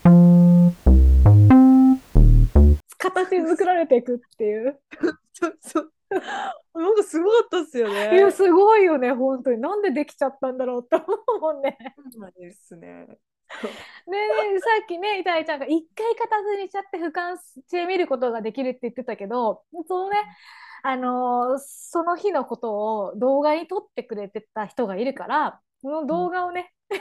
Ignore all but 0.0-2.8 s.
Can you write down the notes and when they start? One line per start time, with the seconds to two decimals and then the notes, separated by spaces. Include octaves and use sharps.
0.05 F3
0.86 C2
1.26 G#2
1.50 C4
2.16 D#1
2.55 D2